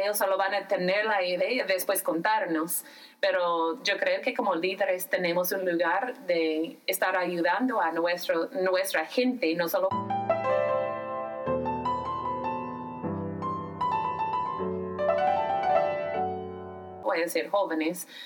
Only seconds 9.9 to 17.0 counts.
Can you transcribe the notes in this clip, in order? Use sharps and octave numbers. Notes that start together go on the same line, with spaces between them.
A2 G3 B5
G5
E5
C5
D5
C5
E2 B2 A3 C5
A5
B5
C6
B5
A5
G2 E3 G3
C6
B5
A5
B5
A5
B5
C6
F#2 F#3 A3
D5
E5
F#5
G5
A5
G5
F#5
D5
E5
F#2 F#3 A3 F#5